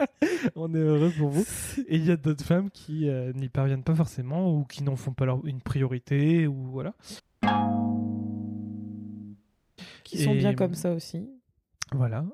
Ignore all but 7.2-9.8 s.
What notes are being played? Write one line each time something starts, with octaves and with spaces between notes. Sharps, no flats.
G#2 A#3 G#5